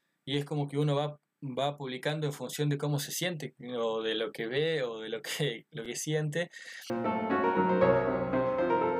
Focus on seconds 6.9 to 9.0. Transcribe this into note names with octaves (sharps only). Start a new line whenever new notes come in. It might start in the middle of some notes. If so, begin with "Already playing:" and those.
Already playing: A#2 C5
A3 A4
C#4 F#4
A#4
F#3 A#4
C5
C2 C#5
C3
C3 C5
F3 C5
A#4
A4